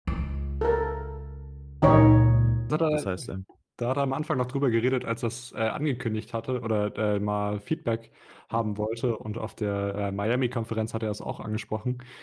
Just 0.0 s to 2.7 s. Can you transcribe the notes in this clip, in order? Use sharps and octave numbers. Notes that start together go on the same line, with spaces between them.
C#2
A4 A#4
C#2 A#2 D#3 D#4 C#5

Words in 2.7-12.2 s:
Das, das heißt, ähm, da hat er am Anfang noch drüber geredet, als er es äh, angekündigt hatte oder äh, mal Feedback haben wollte. Und auf der äh, Miami-Konferenz hat er es auch angesprochen.